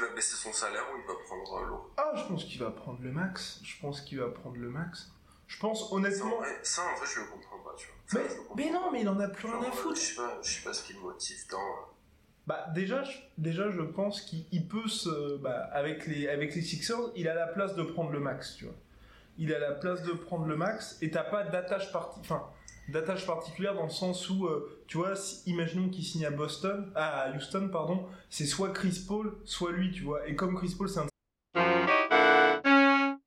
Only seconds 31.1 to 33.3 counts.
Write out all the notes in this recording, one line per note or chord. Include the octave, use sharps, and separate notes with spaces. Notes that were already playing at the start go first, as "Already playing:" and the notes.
F#2 F3
D#4 E4 F#4 G4 C#5 D#5
F2 D3 A#3 E4 F#5
C#4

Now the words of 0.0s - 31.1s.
va baisser son salaire ou il va prendre euh, l'eau? Ah, je pense qu'il va prendre le max. Je pense qu'il va prendre le max. Je pense honnêtement. ça, en vrai, je le comprends pas, tu vois. Mais, mais non, mais il en a plus rien à euh, foutre. Je sais pas, je sais pas ce qui le motive tant. Bah déjà, je, déjà, je pense qu'il il peut se, bah, avec les avec les Sixers, il a la place de prendre le max, tu vois. Il a la place de prendre le max et t'as pas d'attache parti, enfin d'attache particulière dans le sens où, euh, tu vois, si- imaginons qu'il signe à Boston, à Houston, pardon, c'est soit Chris Paul, soit lui, tu vois. Et comme Chris Paul c'est un de